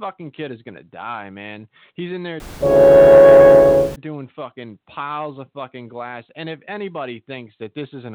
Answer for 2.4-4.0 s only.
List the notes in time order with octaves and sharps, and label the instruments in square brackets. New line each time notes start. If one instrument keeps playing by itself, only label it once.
[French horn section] D2 C#3 E3 C#5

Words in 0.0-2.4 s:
fucking kid is gonna die, man. He's in there